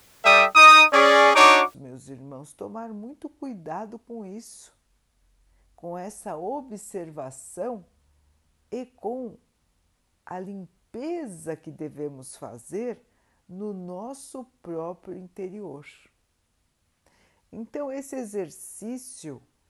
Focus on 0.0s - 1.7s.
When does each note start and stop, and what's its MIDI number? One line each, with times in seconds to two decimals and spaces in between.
0.25 0.46 55
0.25 0.46 69
0.25 0.46 74
0.25 0.46 76
0.25 0.46 79
0.25 0.46 87
0.56 0.84 63
0.56 0.84 87
0.93 1.30 61
0.93 1.30 68
0.93 1.30 74
1.35 1.62 62
1.35 1.62 63
1.35 1.62 66
1.35 1.62 73
1.35 1.62 86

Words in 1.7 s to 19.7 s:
meus irmãos, tomar muito cuidado com isso, com essa observação e com a limpeza que devemos fazer no nosso próprio interior. Então, esse exercício